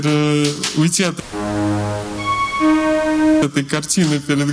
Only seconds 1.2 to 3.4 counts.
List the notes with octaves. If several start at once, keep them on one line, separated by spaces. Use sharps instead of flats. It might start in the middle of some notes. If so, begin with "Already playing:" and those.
G#2
C#6
D#4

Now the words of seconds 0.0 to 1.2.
э, уйти от